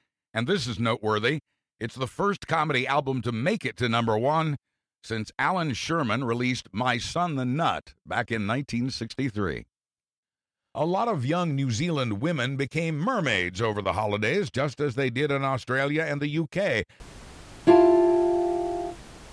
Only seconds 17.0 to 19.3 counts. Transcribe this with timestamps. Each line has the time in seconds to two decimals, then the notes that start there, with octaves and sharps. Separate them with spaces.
17.67 E4 F4 G4 F5 A5